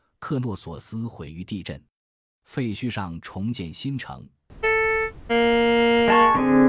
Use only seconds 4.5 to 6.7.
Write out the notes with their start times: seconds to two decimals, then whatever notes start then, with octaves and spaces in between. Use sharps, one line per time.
4.63 A4
5.30 A#3
6.08 G#3 A5 C#6
6.35 D3 C4 G#4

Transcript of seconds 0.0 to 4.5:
克诺索斯毁于地震，废墟上重建新城。